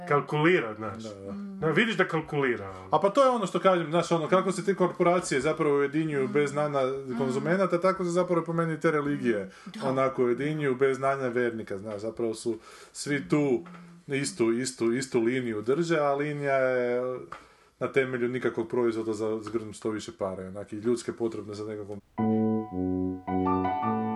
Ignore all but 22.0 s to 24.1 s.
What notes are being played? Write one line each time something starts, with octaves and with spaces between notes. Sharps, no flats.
A2 F#5 B5
F#2
F#2 F#5 B5
A5 D6
F#5 B5
A2 A5 D6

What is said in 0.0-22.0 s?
Kalkulira, znaš. Da, vidiš da kalkulira. ono. A pa to je ono što kažem, znaš, ono, kako se te korporacije zapravo ujedinjuju bez znanja konzumenata, tako se zapravo po meni te religije onako ujedinjuju bez znanja vernika, znaš, zapravo su svi tu istu, istu, istu liniju drže, a linija je na temelju nikakvog proizvoda za zgrnut što više pare, onak, i ljudske potrebne za nekakvom